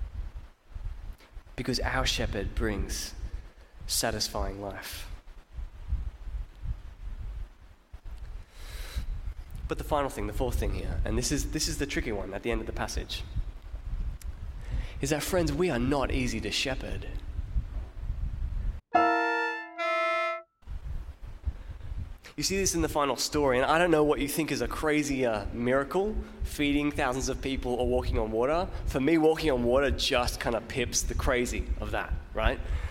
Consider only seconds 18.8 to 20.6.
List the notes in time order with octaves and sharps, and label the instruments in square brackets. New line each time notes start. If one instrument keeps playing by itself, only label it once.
[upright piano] E4 F5 E6 [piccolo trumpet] A#4 [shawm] A5
[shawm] F4 [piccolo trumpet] E5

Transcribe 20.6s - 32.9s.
You see this in the final story, and I don't know what you think is a crazier miracle feeding thousands of people or walking on water. For me, walking on water just kind of pips the crazy of that, right?